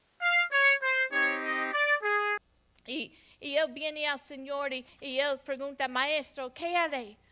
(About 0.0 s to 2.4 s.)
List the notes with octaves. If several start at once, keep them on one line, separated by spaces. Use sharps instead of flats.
F5
C#5
C5
C4 D#4 G4 C#5
D#5
D5
G#4